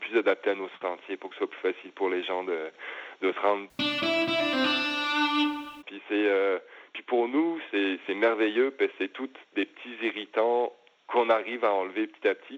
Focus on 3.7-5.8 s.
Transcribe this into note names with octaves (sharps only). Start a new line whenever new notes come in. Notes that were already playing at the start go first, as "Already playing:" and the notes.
D4
E4
E4
D4
C4
D4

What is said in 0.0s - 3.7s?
plus adaptées à nos sentiers pour que ce soit plus facile pour les gens de, de se rendre.